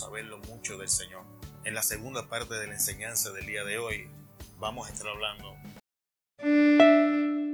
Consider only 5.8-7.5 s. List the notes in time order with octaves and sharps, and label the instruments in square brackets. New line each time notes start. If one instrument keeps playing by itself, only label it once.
[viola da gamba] D4
[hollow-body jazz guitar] E5